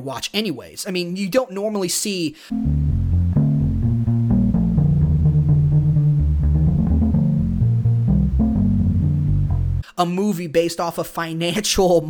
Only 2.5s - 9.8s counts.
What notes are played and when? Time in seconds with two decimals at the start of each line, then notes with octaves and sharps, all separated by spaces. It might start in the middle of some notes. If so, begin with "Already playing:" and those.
Already playing: A3 C4
2.65 D2
2.88 F1
3.12 F2
3.36 D3 A3 C4
3.60 F1
3.82 A#2
4.07 A#2
4.30 A#1 G3 A#3
4.54 A#1 F3 A3
4.77 F1 D3 F3
5.01 D#2
5.25 D3 D#3
5.48 F1 D3
5.72 D3 D#3
5.96 D3
6.19 D2
6.43 D2
6.55 D#3
6.66 F1 D3 F3
6.78 F3 A3
6.90 D#2 A3 C4
7.01 A3 C4
7.14 D3 F3 A3
7.37 F1
7.61 A#2
7.85 A#2
8.08 C2 D#3 G3
8.32 C2
8.39 A3 C4
8.55 G1 G3 A#3
8.79 F2
9.02 D3
9.27 G1
9.49 F1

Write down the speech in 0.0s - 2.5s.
watch, anyways. I mean, you don't normally see